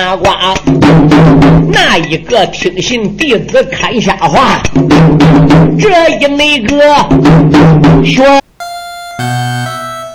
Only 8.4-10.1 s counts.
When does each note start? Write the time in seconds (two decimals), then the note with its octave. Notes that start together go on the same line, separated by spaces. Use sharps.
8.60 F5
9.19 B2 F#5 G6
9.66 E5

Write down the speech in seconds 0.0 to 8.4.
呱，一个听信弟子看瞎话，这一那个学